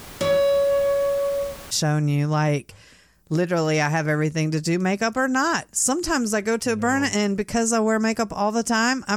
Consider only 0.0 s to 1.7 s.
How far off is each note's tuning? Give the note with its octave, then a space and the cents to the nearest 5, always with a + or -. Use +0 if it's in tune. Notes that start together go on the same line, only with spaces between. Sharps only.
C#5 +20